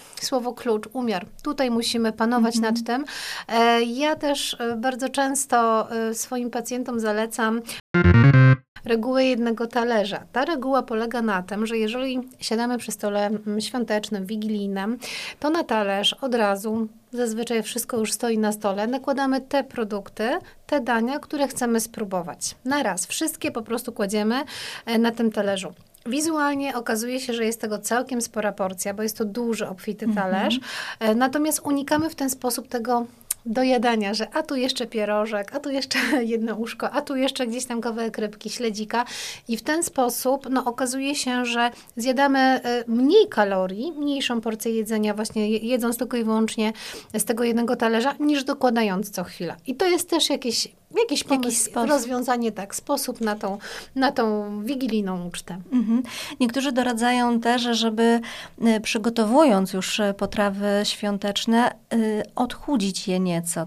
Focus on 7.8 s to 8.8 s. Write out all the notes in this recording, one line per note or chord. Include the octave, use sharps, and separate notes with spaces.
F3
F2
A#2
C#3
C3